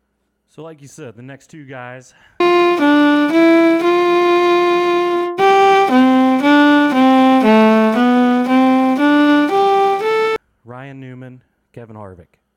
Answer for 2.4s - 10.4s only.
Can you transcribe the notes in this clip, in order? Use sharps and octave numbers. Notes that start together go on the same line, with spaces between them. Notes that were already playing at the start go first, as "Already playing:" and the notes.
Already playing: F4
D4
E4
F4
G4
C4
D4
C4
A3
B3
C4
D4
G4
A4